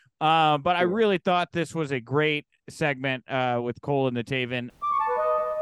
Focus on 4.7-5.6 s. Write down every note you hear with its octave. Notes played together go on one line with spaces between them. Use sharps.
D6
C#6
A5
B4
D#5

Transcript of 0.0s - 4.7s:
Um, but I really thought this was a great segment uh, with Cole and the Taven.